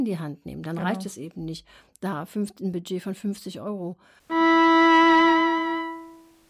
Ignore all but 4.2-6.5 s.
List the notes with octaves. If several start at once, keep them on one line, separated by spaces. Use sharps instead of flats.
E4 B5